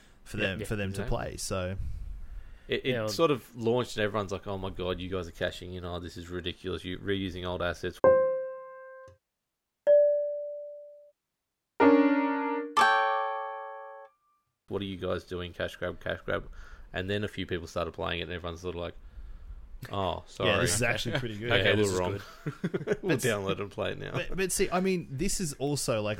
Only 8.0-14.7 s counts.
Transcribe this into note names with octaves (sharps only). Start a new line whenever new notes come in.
C5
D5
C#4 D4 A#4
A4 C#5 G5 D6